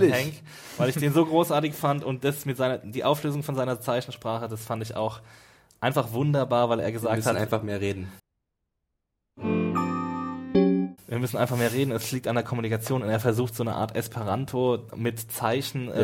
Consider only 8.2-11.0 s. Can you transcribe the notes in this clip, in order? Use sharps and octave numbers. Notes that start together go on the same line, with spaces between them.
G2 F3 A3
C4 A5 D6 D#6
F#3 C#4 G4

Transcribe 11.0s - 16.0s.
wir müssen einfach mehr reden. Es liegt an der Kommunikation und er versucht so eine Art Esperanto mit Zeichen äh,